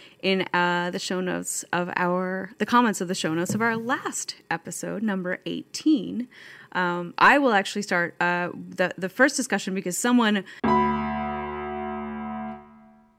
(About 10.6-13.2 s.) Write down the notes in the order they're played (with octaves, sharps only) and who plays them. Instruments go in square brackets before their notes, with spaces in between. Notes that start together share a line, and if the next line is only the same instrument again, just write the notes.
[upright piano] D2 B5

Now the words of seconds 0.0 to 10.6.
in uh, the show notes of our, the comments of the show notes of our last episode, number 18. Um, I will actually start uh, the the first discussion because someone